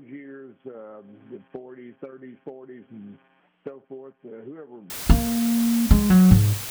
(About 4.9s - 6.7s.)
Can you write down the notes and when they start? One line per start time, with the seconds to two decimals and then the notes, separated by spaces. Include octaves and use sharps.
5.10 A#3
5.91 G#3
6.10 F#3
6.31 G#2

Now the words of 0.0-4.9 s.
years, um, the 40s, 30s, 40s, and so forth, uh, whoever